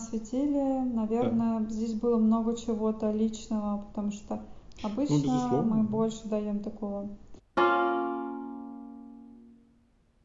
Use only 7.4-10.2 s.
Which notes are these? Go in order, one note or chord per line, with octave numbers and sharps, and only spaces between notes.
A#3 C#4 F4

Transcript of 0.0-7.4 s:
осветили. Наверное, здесь было много чего-то личного, потому что обычно Ну, безусловно. мы больше даем такого.